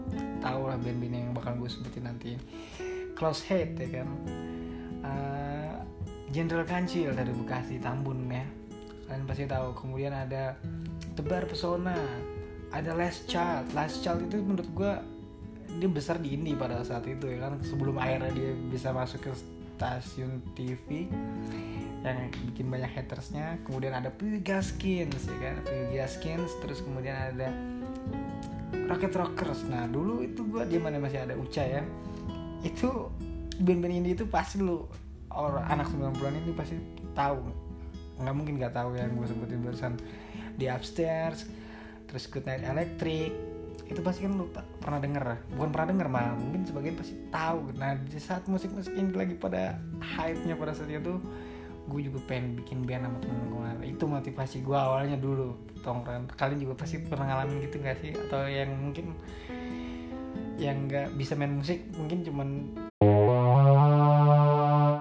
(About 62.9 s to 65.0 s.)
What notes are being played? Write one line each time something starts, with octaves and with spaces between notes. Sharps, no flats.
G#2
B2
C#3
D3